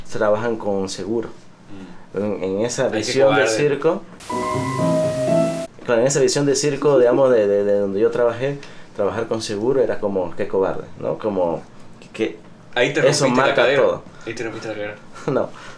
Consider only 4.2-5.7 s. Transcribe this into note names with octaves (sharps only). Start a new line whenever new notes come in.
F#3 B3 D#4 B5
C6
C3 B5
E3 A3 C4 D#4 D#5
C3 D#5
E3 A3 C4 D#4 E5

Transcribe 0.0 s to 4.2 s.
trabajan con seguro. Mm. En, en esa que visión de circo,